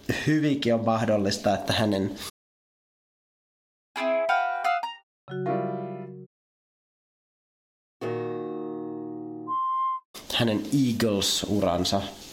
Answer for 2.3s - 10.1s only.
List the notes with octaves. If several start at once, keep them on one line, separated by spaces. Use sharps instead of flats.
C4 C#4 E4 G#4
F#4 B4 F5 G5
F5 F#5 D#6 E6
A#5
C#3 F#3 F#4
G3 E4 F4 A#4 C#6
A#2 D#3 F#4
C6